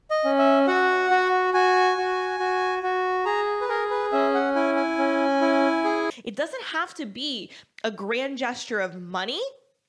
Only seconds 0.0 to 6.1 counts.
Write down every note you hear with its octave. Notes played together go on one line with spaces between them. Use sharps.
D#5
C#4
E5
F#4 F#5
F#4
F#4 G#5
F#4
F#4
F#4
G#4 A#5
B4
G#4 A#4
B4
C#4 E5
F#5
E4 G#5
G#5
C#4
E4
G#4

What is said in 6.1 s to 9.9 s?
It doesn't have to be a grand gesture of money.